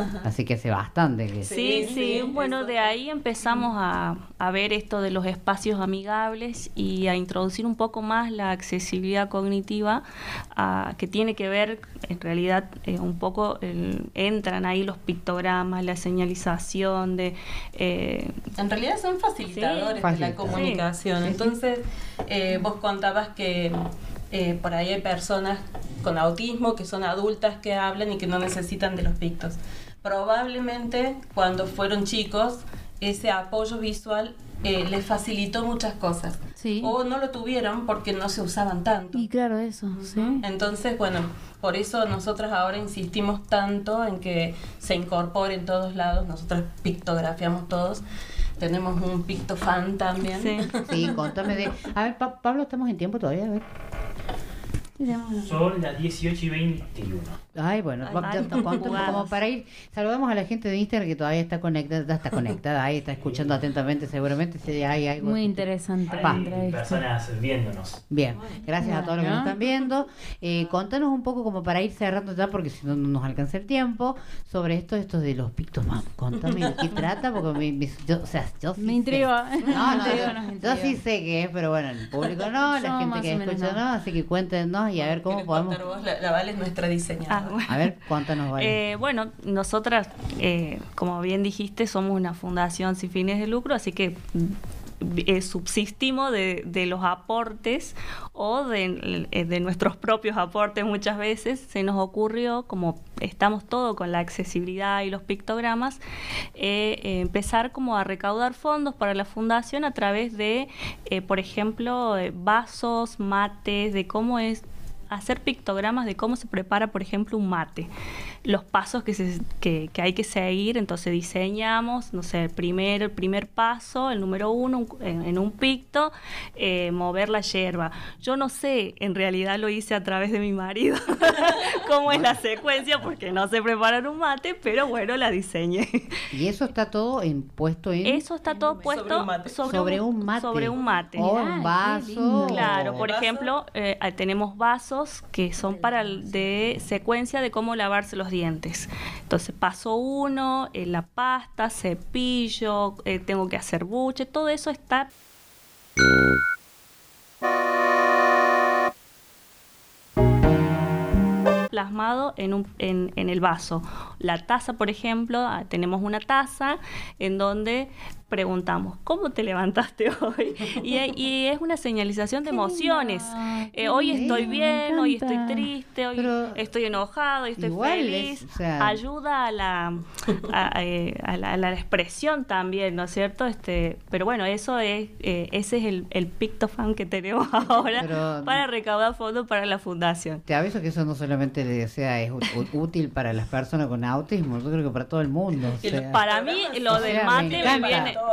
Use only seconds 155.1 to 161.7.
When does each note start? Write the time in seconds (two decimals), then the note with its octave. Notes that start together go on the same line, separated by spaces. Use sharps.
155.97 C2 F6 F#6 C#7
157.43 B3 F4 F#4 D5 D#5
160.17 B1 B2 D#4 G#4
160.43 F#2 D#3 E3
161.13 G3
161.45 G#4 C5 D5